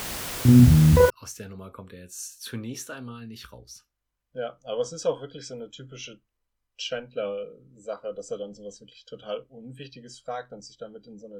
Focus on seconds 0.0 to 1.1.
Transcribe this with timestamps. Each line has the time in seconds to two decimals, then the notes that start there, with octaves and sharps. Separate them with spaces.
0.45 B2
0.67 D#2
0.97 B4